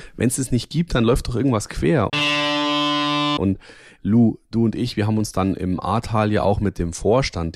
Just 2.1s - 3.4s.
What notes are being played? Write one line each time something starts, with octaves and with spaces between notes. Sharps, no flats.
D3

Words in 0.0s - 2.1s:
wenn es es nicht gibt, dann läuft doch irgendwas quer.